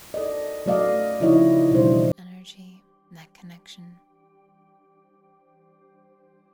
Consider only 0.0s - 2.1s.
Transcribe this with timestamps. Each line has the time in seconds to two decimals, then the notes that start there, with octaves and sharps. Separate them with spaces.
0.14 A4 D5 D#5
0.66 F#3 A3 D5 D#5 F5
1.20 C#3 F3 D#4 E4 C#5 D#5
1.71 B2 F3 G3 D4 C5
1.82 E3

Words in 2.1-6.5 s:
energy, that connection.